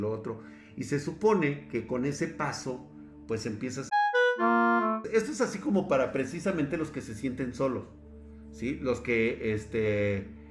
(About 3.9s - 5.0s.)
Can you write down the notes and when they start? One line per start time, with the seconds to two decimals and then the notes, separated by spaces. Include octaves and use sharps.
3.92 G#5
4.14 B4
4.38 A#3 F4
4.80 A3